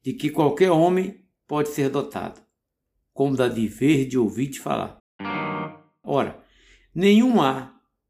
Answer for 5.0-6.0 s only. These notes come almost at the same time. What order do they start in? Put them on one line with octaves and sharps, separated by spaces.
G2 A#3 F#3 D#3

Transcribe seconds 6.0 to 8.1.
Ora, nenhum há